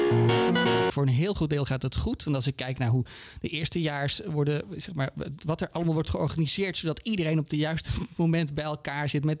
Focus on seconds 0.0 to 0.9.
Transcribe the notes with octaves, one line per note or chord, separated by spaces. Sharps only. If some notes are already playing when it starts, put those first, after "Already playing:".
Already playing: F4 G#4
A#2
A#3 F#4 A#4
F3
B4
A#2 F#4 A#4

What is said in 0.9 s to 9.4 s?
Voor een heel goed deel gaat het goed. Want als ik kijk naar hoe de eerstejaars worden, zeg maar, wat er allemaal wordt georganiseerd, zodat iedereen op het juiste moment bij elkaar zit met